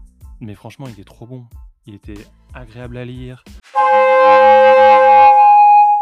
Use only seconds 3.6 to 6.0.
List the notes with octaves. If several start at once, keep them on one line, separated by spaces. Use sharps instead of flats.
C5 G#5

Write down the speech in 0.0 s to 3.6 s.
Mais franchement, il était trop bon. Il était agréable à lire,